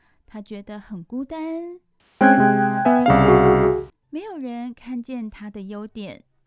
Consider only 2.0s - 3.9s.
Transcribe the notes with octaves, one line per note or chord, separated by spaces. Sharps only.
G#3 C4 C#4 G5 F#6 G#6
C3 G#3
B3 E5 G#5
C2 C#3 F5
F#4 G#4